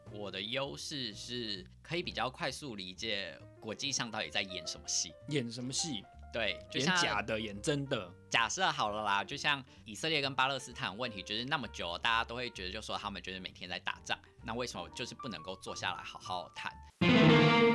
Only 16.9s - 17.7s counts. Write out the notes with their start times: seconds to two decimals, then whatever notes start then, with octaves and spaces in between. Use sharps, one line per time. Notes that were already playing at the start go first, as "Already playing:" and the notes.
17.02 F3
17.09 B3
17.15 A3
17.22 D#3
17.29 A#3